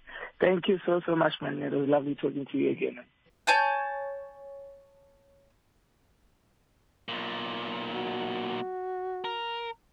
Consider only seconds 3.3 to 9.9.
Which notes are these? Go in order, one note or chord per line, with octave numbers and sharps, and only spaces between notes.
C#5 G#5 A5 G6
B1 A#2
F#4
A#4